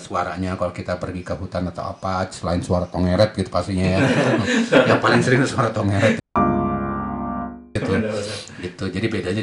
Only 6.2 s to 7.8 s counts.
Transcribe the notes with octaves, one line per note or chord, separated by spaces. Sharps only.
G1 C#2 D6